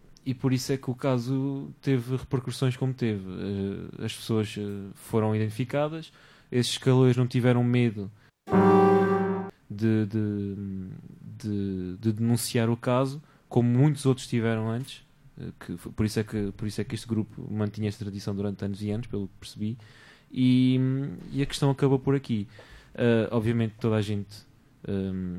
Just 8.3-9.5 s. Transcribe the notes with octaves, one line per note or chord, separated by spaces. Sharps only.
G#2 F#3 G3 G4